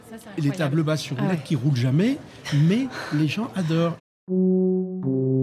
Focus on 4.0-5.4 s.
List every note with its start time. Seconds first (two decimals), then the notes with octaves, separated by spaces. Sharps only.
4.30 F#3
5.04 C3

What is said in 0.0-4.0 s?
Ça, les tables basses sur ah roulettes qui roulent jamais, mais les gens adorent.